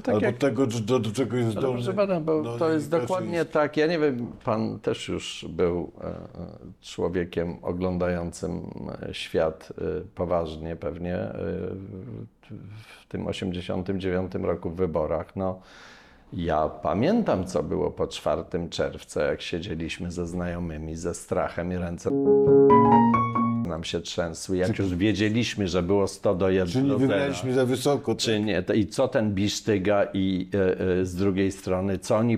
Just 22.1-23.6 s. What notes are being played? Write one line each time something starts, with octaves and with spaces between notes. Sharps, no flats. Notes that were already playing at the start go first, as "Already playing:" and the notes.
Already playing: C#3
G#3
C#3
A#2 B5
G#5
A#3 A#5
A#2 C#6
A#2 C#6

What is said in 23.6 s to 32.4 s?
nam się trzęsły. Jak już wiedzieliśmy, że było 100 do 1 Czy nie do zera. wygraliśmy za wysoko? Czy nie? To I co ten Bisztyga i e, e, z drugiej strony, co oni